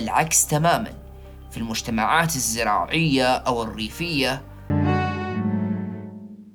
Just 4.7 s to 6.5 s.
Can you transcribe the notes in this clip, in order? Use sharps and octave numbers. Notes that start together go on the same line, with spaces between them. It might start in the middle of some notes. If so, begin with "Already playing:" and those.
Already playing: F#2 D3 G#3
F#4
G#2 F#3 A3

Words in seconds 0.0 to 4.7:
العكس تماما. في المجتمعات الزراعية أو الريفية